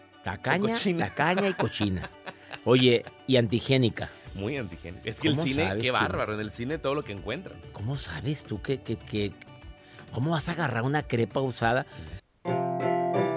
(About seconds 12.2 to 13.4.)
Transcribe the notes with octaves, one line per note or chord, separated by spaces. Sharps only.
C3 F3
C3 F3 E5
C3 E3 G3 D5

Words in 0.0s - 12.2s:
Tacaña, tacaña y cochina. Oye, y antigénica. Muy antigénica. Es que el cine, qué bárbaro. En el cine todo lo que encuentran. ¿Cómo sabes tú que, que, ¿Cómo vas a agarrar una crepa usada